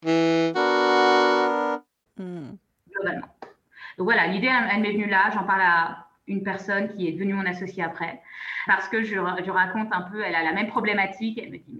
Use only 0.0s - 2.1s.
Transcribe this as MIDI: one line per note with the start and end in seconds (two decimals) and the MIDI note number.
0.05 0.49 52
0.56 1.74 59
0.56 1.74 62
0.56 1.48 66
0.56 1.74 70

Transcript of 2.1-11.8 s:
Hmm. Globalement. Donc voilà, l'idée elle m'est venue là, j'en parle à une personne qui est devenue mon associée après, parce que je, je, raconte un peu, elle a la même problématique, elle me dit